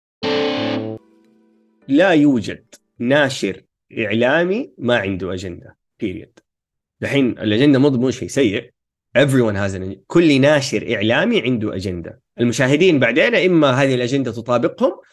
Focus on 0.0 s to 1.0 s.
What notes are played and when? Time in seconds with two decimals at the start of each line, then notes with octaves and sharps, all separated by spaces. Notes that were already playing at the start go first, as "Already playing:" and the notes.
0.24 C4 D4 A4
0.58 A2